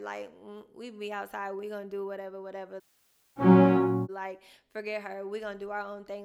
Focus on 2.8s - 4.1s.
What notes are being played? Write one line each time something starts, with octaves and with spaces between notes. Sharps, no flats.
A#2 F#3 C#4